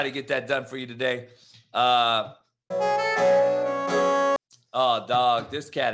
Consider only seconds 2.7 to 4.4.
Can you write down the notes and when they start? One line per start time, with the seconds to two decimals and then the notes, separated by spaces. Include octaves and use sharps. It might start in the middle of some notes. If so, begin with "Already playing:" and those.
Already playing: B2 F#3 B3 E4
2.80 G#4
2.98 A4
3.16 B2 F#3 B3 E4 G#4
3.40 D4
3.64 C#4
3.88 F#3 B3 C#4 E4 G#4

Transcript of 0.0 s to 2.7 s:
to get that done for you today. Uh,